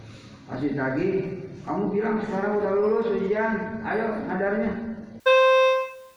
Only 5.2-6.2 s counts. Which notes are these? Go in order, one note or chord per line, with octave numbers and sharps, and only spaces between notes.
C5